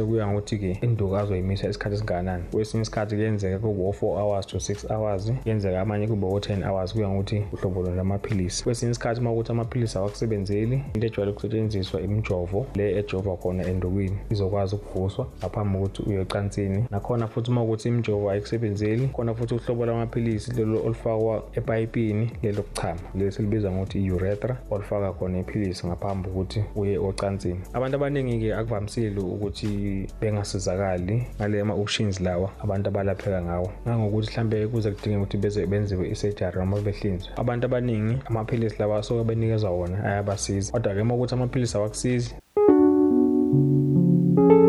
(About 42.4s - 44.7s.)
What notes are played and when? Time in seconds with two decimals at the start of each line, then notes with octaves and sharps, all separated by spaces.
42.57 G#4
42.68 D4 F#4
43.11 B3
43.53 C#3
43.96 F3
44.37 C#4 G#4
44.50 A4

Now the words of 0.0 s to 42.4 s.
kuya ngokuthi-ke induku azoyimisa isikhathi esingakanani. Kwesinye isikhathi kuyenzeka kube o-four hours to six hours kuyenzeka amanye kube o-ten hours kuya ngokuthi uhlobo lona lamaphilisi kwesinye isikhathi uma ukuthi amaphilisi awakusebenzeli into ejwayele ukusetshenziswa imijovo le ejova khona endukwini izokwazi ukuvuswa ngaphambi kokuthi uye ocansini. Nakhona futhi uma ukuthi imijovo ayikusebenzeli khona futhi uhlobo lamaphilisi lelo olufakwa epayipini lelo kuchama lesi libiza ngokuthi i-urethra olufaka khona iphilisi ngaphambi kokuthi uye ocansini. Abantu abaningi-ke akuvamisile ukuthi bengasizakali ngale ma-options lawa abantu abalapheka ngawo. Ngangokuthi mhlambe kuze kudinge ukuthi beze benziwe i-surgery noma behlinzwe. Abantu abaningi amaphilisi lawa asuke benikezwa wona ayabasiza. Kodwa-ke uma ukuthi amaphilisi awakusizi